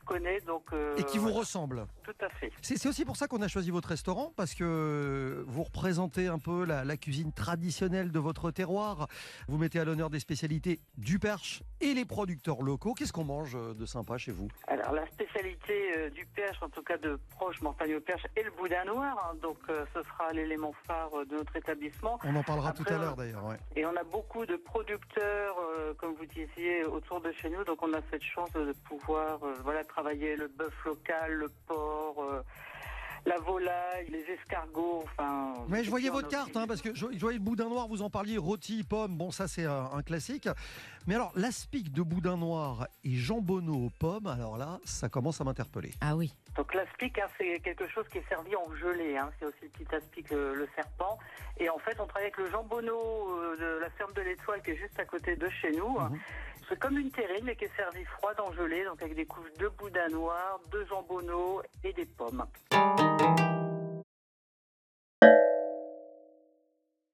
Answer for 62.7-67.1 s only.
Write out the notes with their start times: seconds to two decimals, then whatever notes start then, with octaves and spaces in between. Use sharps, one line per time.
62.71 G3 G#3 C#5 D5
62.97 D#3 D#4
63.19 D#3 E3
63.37 G4
65.22 D#4 B4 C#5 D5 E5 F5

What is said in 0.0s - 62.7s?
connais. Donc, euh, et qui vous voilà. ressemble. Tout à fait. C'est aussi pour ça qu'on a choisi votre restaurant, parce que vous représentez un peu la, la cuisine traditionnelle de votre terroir. Vous mettez à l'honneur des spécialités du Perche et les producteurs locaux. Qu'est-ce qu'on mange euh, de sympa chez vous? Alors, la spécialité euh, du Perche, en tout cas de proche Montagne au Perche, est le boudin noir. hein. donc, euh, ce sera l'élément phare euh, de notre établissement. On en parlera Après, tout à l'heure d'ailleurs. ouais. Et on a beaucoup de producteurs, euh, comme vous disiez, autour de chez nous. Donc on a cette chance de pouvoir euh, voilà, travailler le bœuf local, le porc, euh, la volaille, les escargots. Enfin, Mais je voyais votre carte, hein, parce que je, je voyais le boudin noir, vous en parliez, rôti, pomme, bon ça c'est un, un classique. Mais alors, l'aspic de boudin noir et jambonneau aux pommes, alors là, ça commence à m'interpeller. Ah oui. Donc l'aspic, hein, c'est quelque chose qui est servi en gelée. Hein. C'est aussi le petit aspic, le, le serpent. Et en fait, on travaille avec le jambonneau euh, de la ferme de l'Étoile qui est juste à côté de chez nous. Mhm. C'est comme une terrine, mais qui est servie froide en gelée, donc avec des couches de boudin noir, de jambonneau et des pommes.